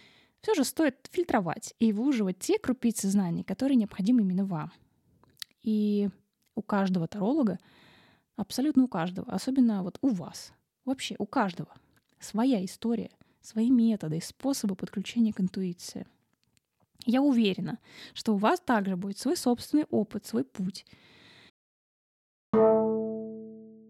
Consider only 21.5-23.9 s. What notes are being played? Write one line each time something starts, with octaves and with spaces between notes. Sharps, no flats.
A3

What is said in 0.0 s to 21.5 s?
все же стоит фильтровать и выуживать те крупицы знаний, которые необходимы именно вам. И у каждого таролога, абсолютно у каждого, особенно вот у вас, вообще у каждого своя история, свои методы, способы подключения к интуиции. Я уверена, что у вас также будет свой собственный опыт, свой путь,